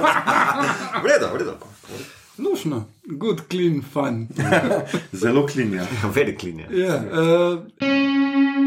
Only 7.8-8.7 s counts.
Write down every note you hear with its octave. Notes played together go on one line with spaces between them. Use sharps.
C#4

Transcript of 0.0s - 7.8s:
Vredo, vredo. Lušno, good, clean, fun. Zelo klinja. Velik linija. Ja, uh,